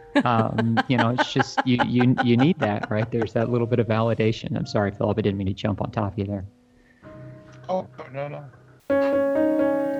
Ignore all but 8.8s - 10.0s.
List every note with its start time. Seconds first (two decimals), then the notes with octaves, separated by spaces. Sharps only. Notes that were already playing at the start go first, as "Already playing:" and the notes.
8.90 C#4
9.13 C#4
9.35 D#4
9.59 C#4